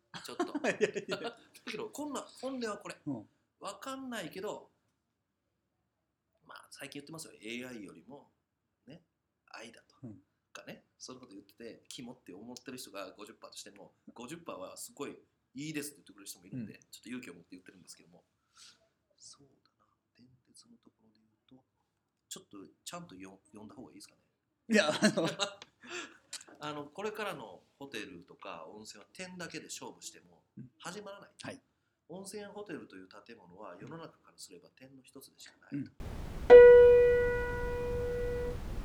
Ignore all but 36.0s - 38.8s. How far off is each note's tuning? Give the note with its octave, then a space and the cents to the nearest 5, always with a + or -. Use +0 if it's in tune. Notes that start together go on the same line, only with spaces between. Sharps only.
B4 -30